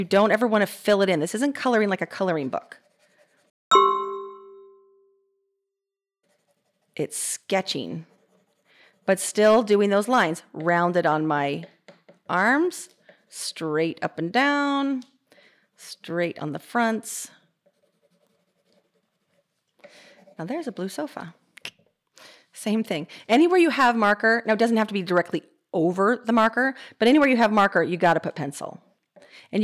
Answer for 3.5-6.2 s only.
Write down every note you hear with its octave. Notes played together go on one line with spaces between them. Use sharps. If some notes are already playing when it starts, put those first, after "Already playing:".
G4 C6 E6